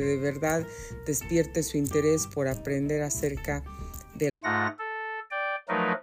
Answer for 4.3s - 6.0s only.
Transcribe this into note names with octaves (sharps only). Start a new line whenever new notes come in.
G#2 A3 F4 F#5 A#6
A4
D5 G5
F3 F#3 A3 D#4 A#4 B4